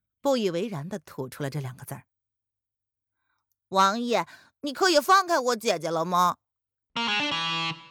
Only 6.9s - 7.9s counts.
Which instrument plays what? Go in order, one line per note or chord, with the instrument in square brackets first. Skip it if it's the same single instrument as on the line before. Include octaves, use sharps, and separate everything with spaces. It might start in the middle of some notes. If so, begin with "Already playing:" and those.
[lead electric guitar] A#3
G#3
D4
E3